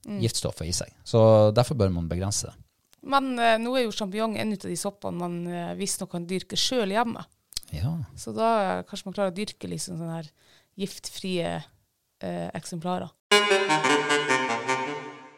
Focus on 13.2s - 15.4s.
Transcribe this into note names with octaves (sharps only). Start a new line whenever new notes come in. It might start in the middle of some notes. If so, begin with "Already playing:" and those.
G#3
G3
D#3
C3
D3
D3
C3
A#2
C3
D3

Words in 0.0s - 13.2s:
giftstoffer i seg. Så derfor bør man begrense det. Men nå er jo sjampinjong en av de soppene man visstnok kan dyrke sjøl hjemme. Ja, Så da kanskje man klarer å dyrke liksom sånne her giftfrie eh, eksemplarer.